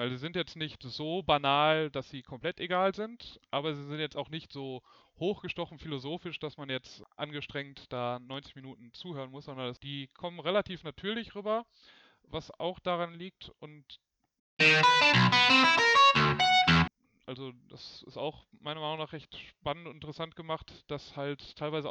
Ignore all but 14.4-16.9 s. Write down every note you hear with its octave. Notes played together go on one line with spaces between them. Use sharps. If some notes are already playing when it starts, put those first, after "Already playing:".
D#3
B4
D4
B1
B3
C4
E4
A#4
C#5
D2
F#5
E2